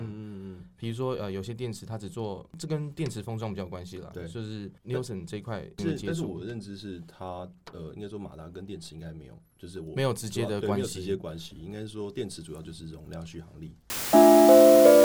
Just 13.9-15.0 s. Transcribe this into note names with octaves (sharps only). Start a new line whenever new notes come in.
A3 D4 F4 E5 G#5
C5 E5
B4 D5